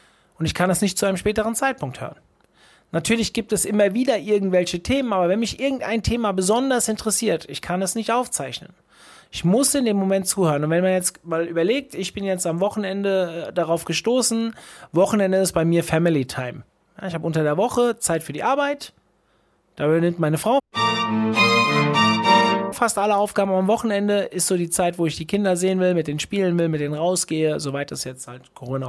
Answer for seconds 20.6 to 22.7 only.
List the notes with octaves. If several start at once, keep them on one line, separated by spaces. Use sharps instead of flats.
A#2 F3 A3 A#5 D6
A2 A3
A#2 G3 A#3 C6 D#6
D3 F3 A3
A2 A3 A#5 D6
A2 G3 A#3 A#5 D6